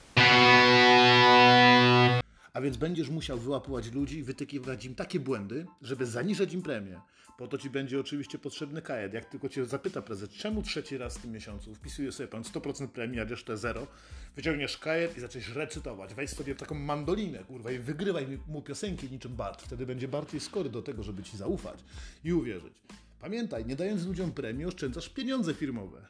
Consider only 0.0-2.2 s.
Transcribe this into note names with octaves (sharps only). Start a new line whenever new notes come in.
B2 B3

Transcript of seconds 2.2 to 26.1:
A więc będziesz musiał wyłapywać ludzi i wytykiwać im takie błędy, żeby zaniżać im premię. Po to ci będzie oczywiście potrzebny kajet. Jak tylko cię zapyta prezes, czemu trzeci raz w tym miesiącu wpisuje sobie pan 100% premii, a resztę zero, wyciągniesz kajet i zaczniesz recytować. Weź sobie taką mandolinę, kurwa, i wygrywaj mu piosenki niczym Bart. Wtedy będzie bardziej skory do tego, żeby ci zaufać i uwierzyć. Pamiętaj, nie dając ludziom premii, oszczędzasz pieniądze firmowe.